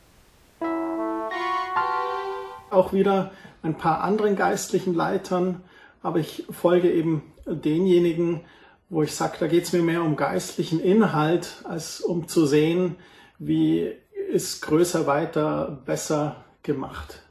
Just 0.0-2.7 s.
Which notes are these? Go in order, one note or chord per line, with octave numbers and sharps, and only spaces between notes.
F#2 E4 E5
A3
F4 F#4 B5 C#6 A#6
G4 B4 A5 C6 F6